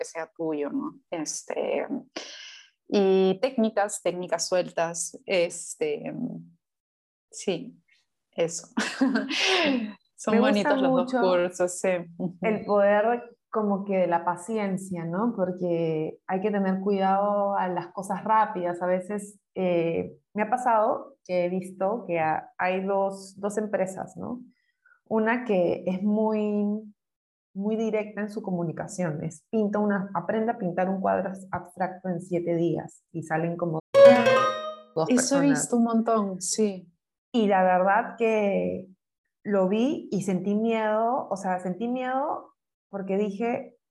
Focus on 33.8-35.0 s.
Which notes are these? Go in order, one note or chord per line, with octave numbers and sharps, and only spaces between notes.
C#5
B3
A#3
C4
D#5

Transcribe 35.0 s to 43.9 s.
dos Eso he visto un montón, sí. Y la verdad que lo vi y sentí miedo, o sea, sentí miedo porque dije,